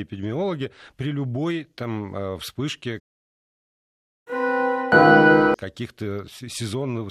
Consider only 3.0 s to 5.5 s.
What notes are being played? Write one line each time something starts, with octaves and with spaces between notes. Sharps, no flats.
C4 B4
C#2 D#3 B4 F#6